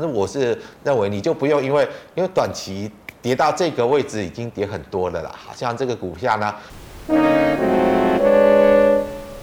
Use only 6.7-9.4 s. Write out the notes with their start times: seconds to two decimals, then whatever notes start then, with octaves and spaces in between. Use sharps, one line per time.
7.08 D3 A#3 C#4 D#4
7.57 G#2 F3 F#3 A3 C4 F#4
8.19 G#3 D4 B4 C#5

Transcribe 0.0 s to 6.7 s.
那我是认为你就不用，因为因为短期跌到这个位置已经跌很多了啦。好像这个股票呢，